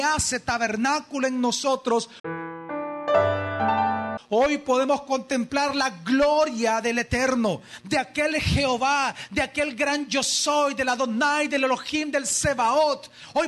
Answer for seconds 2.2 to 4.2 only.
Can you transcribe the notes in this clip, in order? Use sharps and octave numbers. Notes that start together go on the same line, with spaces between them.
E3
D4
D5
G2 E5
A3 G5
A5
G5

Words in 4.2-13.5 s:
hoy podemos contemplar la gloria del Eterno, de aquel Jehová, de aquel gran yo soy, del Adonai, del Elohim, del Sebaot. Hoy